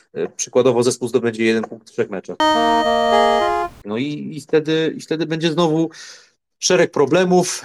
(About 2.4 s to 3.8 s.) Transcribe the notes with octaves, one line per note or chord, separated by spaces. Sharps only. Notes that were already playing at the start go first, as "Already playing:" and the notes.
Already playing: D#4 D#5
A#3
A#3
G#4
F4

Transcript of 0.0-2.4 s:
e, przykładowo zespół zdobędzie jeden punkt w trzech meczach.